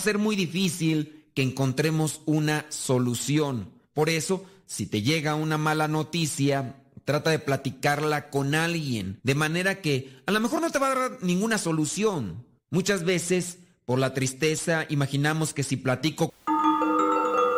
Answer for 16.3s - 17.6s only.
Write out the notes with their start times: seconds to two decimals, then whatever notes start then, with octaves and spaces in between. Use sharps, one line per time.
16.47 D#4 D#6
16.59 D#6
16.64 D#4 D6
16.81 B4 D#6
16.99 G4 E6
17.12 B4 E6
17.25 D#6
17.34 B4 D6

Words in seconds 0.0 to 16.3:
a ser muy difícil que encontremos una solución. Por eso, si te llega una mala noticia, trata de platicarla con alguien, de manera que a lo mejor no te va a dar ninguna solución. Muchas veces, por la tristeza, imaginamos que si platico